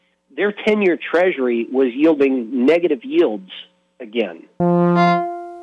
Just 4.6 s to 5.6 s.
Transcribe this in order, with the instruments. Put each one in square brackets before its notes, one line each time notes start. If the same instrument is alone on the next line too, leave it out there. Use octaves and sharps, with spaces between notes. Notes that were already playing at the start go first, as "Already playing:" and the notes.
Already playing: [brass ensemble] F3
[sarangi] F4